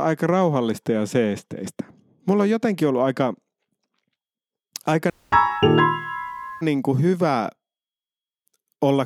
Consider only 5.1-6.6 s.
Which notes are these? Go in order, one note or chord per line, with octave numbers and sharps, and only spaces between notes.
G#5 A#5 B5 C#6 E6 G#6
A#2 D#3 G4 A4 F7
B5 C6 G#6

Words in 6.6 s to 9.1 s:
niin kuin hyvä olla,